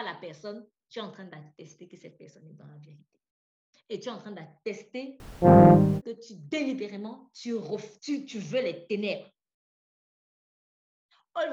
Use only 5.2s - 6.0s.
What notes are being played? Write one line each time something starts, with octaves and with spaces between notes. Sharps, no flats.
G#2 D#3 F3 G3 C4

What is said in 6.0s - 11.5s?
que tu délibérément, tu, tu, veux les ténèbres. On